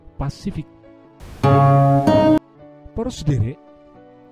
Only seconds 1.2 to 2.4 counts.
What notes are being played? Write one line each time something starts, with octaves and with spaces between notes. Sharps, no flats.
C#3
D#4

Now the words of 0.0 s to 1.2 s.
Pasifik.